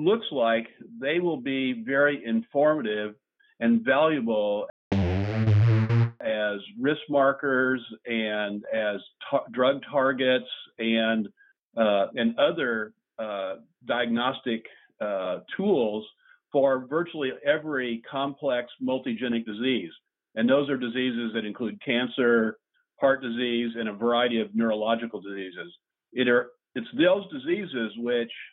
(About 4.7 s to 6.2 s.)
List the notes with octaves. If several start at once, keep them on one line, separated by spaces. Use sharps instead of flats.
G2
F2
F#2
G2
G#2
A2
A2
G#2
A#2
A2
A#2